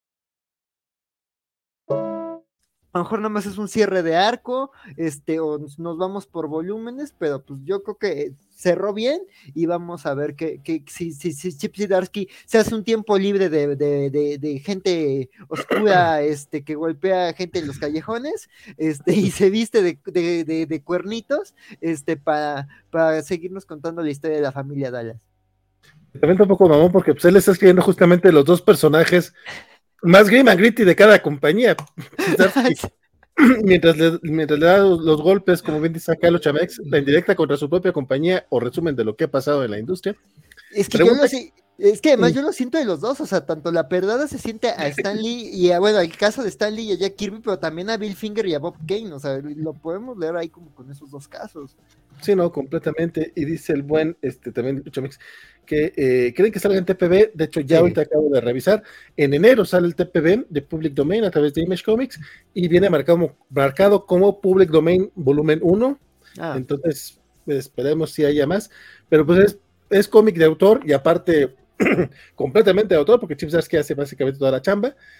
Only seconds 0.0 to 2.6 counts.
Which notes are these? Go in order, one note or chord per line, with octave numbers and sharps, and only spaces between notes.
D3 G#3 E4 C#5